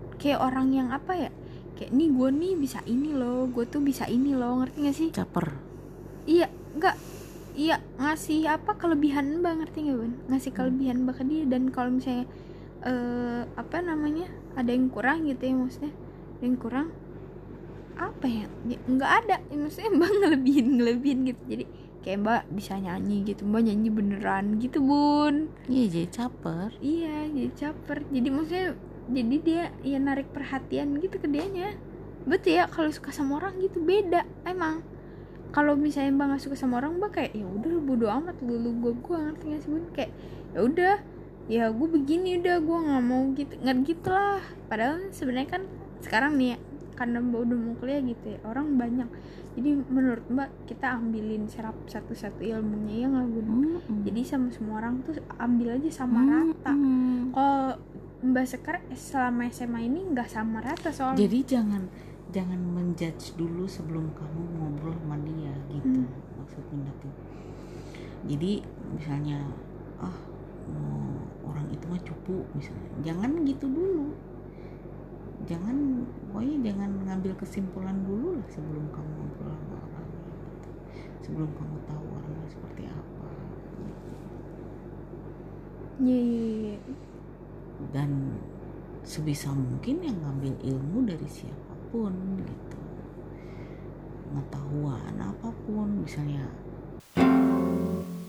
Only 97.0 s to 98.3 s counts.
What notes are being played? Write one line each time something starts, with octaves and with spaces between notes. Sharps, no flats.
F2 F#3 G3 A3 C4 F5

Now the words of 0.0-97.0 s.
kayak orang yang apa ya, kayak nih gue nih bisa ini loh, gue tuh bisa ini loh, ngerti gak sih? caper. Iya, enggak, iya ngasih apa kelebihan Mbak ngerti gak Bun? Ngasih kelebihan Mbak ke dia dan kalau misalnya eh apa namanya ada yang kurang gitu ya maksudnya, ada yang kurang apa ya? Nggak ada. Ya, maksudnya mbak ngelebihin ngelebihin gitu. Jadi kayak mbak bisa nyanyi gitu. Mbak nyanyi beneran gitu bun. Iya jadi caper. Iya jadi caper. Jadi maksudnya jadi dia ya narik perhatian gitu ke dianya. Betul ya kalau suka sama orang gitu beda emang. Kalau misalnya mbak nggak suka sama orang mbak kayak ya udah bodo amat lu lu gua gua ngerti gak sih bun. Kayak ya udah ya gue begini udah gua nggak mau gitu. Nggak gitu lah. Padahal sebenarnya kan sekarang nih ya, karena mbak udah mau kuliah gitu ya. Orang banyak. Jadi menurut mbak kita ambilin serap satu-satu ilmunya ya nggak bun Mm-mm. jadi sama semua orang tuh ambil aja sama Hmm. rata. Kalau mbak Sekar eh, selama SMA ini nggak sama rata soalnya. Jadi jangan jangan menjudge dulu sebelum kamu ngobrol sama dia gitu. Hmm. maksud bunda tuh. Jadi misalnya ah oh, orang itu mah cupu misalnya. Jangan gitu dulu jangan pokoknya jangan ngambil kesimpulan dulu lah sebelum kamu ngobrol sama orang gitu. sebelum kamu tahu orangnya seperti apa Iya, iya, iya. dan sebisa mungkin yang ngambil ilmu dari siapa pun gitu pengetahuan apa pun misalnya